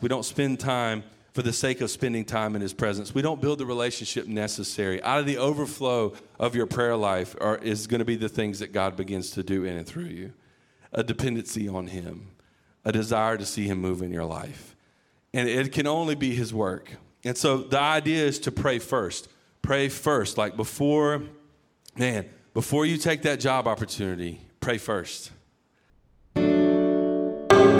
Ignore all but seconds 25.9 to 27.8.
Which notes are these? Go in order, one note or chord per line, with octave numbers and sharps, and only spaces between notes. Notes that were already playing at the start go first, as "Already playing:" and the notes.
F#3 A3 D4
A2 F3 G3 G#3 C#4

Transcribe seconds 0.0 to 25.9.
We don't spend time for the sake of spending time in His presence. We don't build the relationship necessary. Out of the overflow of your prayer life are, is going to be the things that God begins to do in and through you a dependency on Him, a desire to see Him move in your life. And it can only be His work. And so the idea is to pray first. Pray first. Like before, man, before you take that job opportunity, pray first.